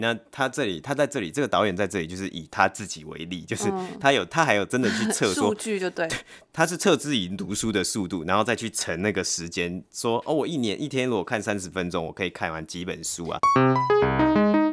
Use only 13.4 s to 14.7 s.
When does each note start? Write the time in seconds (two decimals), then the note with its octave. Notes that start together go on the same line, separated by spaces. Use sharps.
13.43 C#6
13.56 C3
13.76 B5
13.90 G#4
14.02 C2
14.19 D#4
14.36 G#3
14.54 D#4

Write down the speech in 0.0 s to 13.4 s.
那他这里，他在这里，这个导演在这里就是以他自己为例，就是他有他还有真的去测 数据就对，他是测自己读书的速度，然后再去乘那个时间，说哦，我一年一天如果看三十分钟，我可以看完几本书啊？